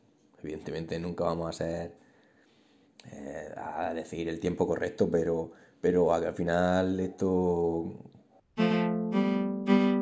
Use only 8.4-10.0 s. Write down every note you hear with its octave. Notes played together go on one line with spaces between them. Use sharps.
F3 A3
G3 B3
G3 B3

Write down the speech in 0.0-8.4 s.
Evidentemente nunca vamos a ser eh, a decir el tiempo correcto, pero, pero al final esto